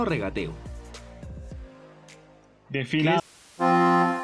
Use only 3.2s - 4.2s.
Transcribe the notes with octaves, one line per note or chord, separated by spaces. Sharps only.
F3 C4 F4